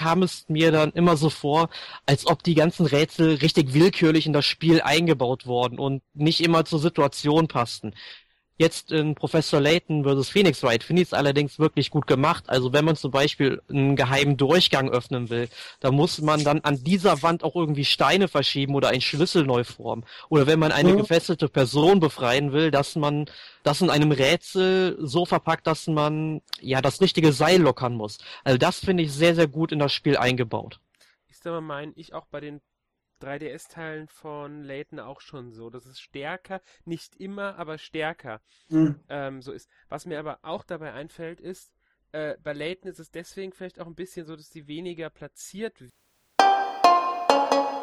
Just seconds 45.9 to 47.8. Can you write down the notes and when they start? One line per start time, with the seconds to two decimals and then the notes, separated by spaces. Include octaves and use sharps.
46.39 G4
46.84 F4
47.30 C#4
47.52 C#4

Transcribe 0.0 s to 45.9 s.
kam es mir dann immer so vor, als ob die ganzen Rätsel richtig willkürlich in das Spiel eingebaut wurden und nicht immer zur Situation passten. Jetzt in Professor Layton vs. Phoenix Wright finde ich es allerdings wirklich gut gemacht. Also wenn man zum Beispiel einen geheimen Durchgang öffnen will, da muss man dann an dieser Wand auch irgendwie Steine verschieben oder einen Schlüssel neu formen. Oder wenn man eine mhm. gefesselte Person befreien will, dass man das in einem Rätsel so verpackt, dass man ja das richtige Seil lockern muss. Also das finde ich sehr, sehr gut in das Spiel eingebaut. Ist aber mein ich auch bei den 3DS-Teilen von Layton auch schon so, dass es stärker, nicht immer, aber stärker mhm. ähm, so ist. Was mir aber auch dabei einfällt, ist, äh, bei Layton ist es deswegen vielleicht auch ein bisschen so, dass sie weniger platziert